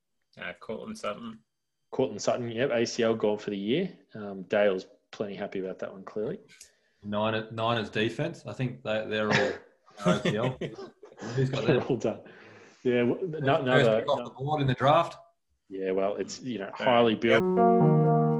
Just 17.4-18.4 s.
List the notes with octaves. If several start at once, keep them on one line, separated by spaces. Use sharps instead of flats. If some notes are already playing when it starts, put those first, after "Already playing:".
Already playing: F#3
A#3
D#3
A#3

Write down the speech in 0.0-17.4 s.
Uh, Courtland Sutton. Courtland Sutton, yep, ACL gone for the year. Um, Dale's plenty happy about that one, clearly. Nine, Niners defense, I think they, they're all ACL. Who's got that? all done. Yeah, no, another, off the board in the draft. Yeah, well, it's you know highly built.